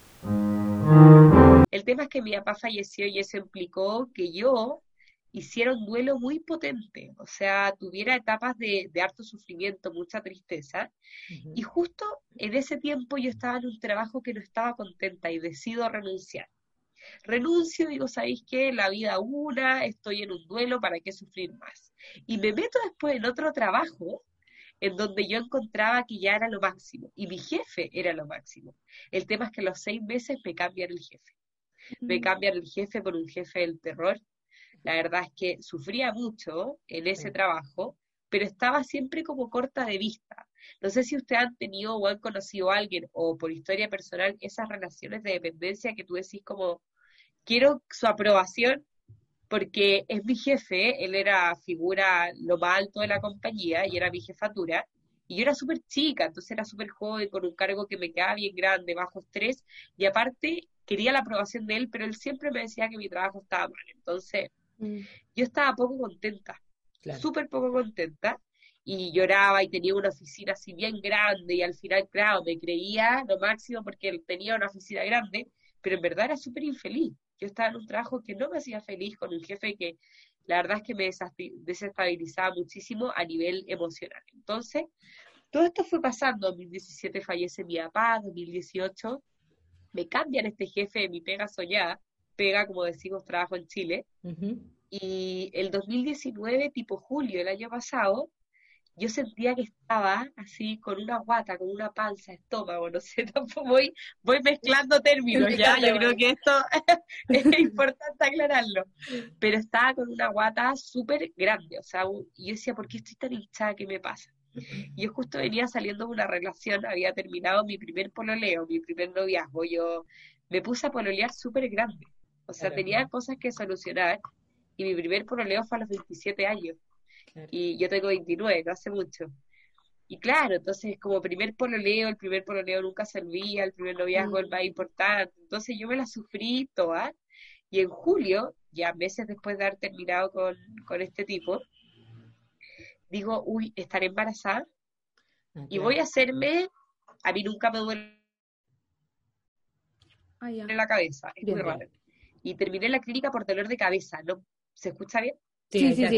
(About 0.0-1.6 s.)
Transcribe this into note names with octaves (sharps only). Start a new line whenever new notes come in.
G#2
D#3 E3
E2 D3 E3 G3 C4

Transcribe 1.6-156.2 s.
El tema es que mi papá falleció y eso implicó que yo hiciera un duelo muy potente, o sea, tuviera etapas de, harto sufrimiento, mucha tristeza, y justo en ese tiempo yo estaba en un trabajo que no estaba contenta y decido renunciar. Renuncio, digo, ¿sabéis qué? La vida una, estoy en un duelo, ¿para qué sufrir más? Y me meto después en otro trabajo en donde yo encontraba que ya era lo máximo, y mi jefe era lo máximo. El tema es que a los seis meses me cambian el jefe. Me cambian el jefe por un jefe del terror, la verdad es que sufría mucho en ese trabajo, pero estaba siempre como corta de vista. No sé si usted han tenido o han conocido a alguien o por historia personal esas relaciones de dependencia que tú decís como, quiero su aprobación porque es mi jefe, él era figura lo más alto de la compañía y era mi jefatura, y yo era súper chica, entonces era súper joven, con un cargo que me quedaba bien grande, bajo estrés, y aparte quería la aprobación de él, pero él siempre me decía que mi trabajo estaba mal. Entonces, mm. yo estaba poco contenta, súper poco contenta, y lloraba y tenía una oficina así bien grande, y al final, claro, me creía lo máximo porque tenía una oficina grande, pero en verdad era súper infeliz. Yo estaba en un trabajo que no me hacía feliz, con un jefe que la verdad es que me desestabilizaba muchísimo a nivel emocional. Entonces, todo esto fue pasando. En 2017 fallece mi papá, 2018 me cambian este jefe de mi pega soñada, pega, como decimos, trabajo en Chile, y el 2019, tipo julio del año pasado, yo sentía que estaba así con una guata, con una panza, estómago, no sé, tampoco voy, voy mezclando términos ya, yo creo que esto es importante aclararlo, pero estaba con una guata súper grande, o sea, y yo decía, ¿por qué estoy tan hinchada? ¿Qué me pasa? Yo justo venía saliendo de una relación, había terminado mi primer pololeo, mi primer noviazgo, yo me puse a pololear súper grande, o sea, tenía cosas que solucionar, y mi primer pololeo fue a los 27 años, y yo tengo 29, no hace mucho. Y claro, entonces como primer pololeo, el primer pololeo nunca servía, el primer noviazgo el más importante, entonces yo me la sufrí toda, y en julio, ya meses después de haber terminado con, con este tipo, digo, uy, estaré embarazada ah, y voy a hacerme, a mí nunca me duele ah, en la cabeza, es muy raro. Y terminé en la clínica por dolor de cabeza, ¿no? ¿Se escucha bien? Sí, sí, sí.